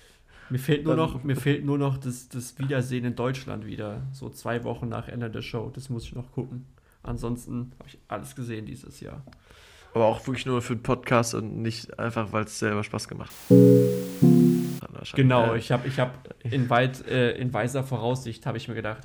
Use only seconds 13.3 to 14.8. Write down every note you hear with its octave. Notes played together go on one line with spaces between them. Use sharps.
B2 F#3 C#4 G#4 B4
C#3 F3 B3 F4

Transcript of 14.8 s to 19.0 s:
hat. wahrscheinlich. Genau, ich habe ich hab in, weit, äh, in weiser Voraussicht habe ich mir gedacht,